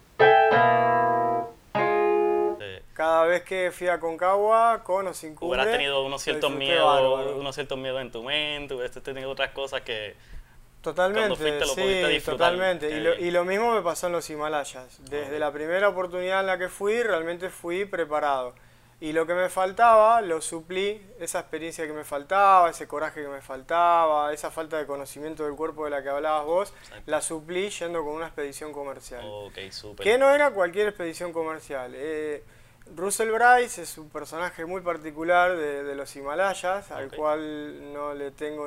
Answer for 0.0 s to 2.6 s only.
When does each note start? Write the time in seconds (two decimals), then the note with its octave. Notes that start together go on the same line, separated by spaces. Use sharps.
0.19 A4 E5 G5 G#5
0.51 B2 A#3 E4
1.75 G#3 F4